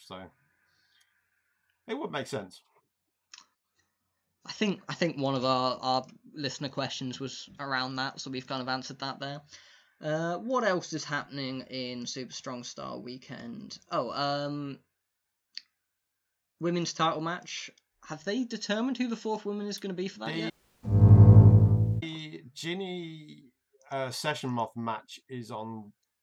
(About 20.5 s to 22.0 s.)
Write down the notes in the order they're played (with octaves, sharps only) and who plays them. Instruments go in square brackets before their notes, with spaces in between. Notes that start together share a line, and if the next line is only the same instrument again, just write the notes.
[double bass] A1 G2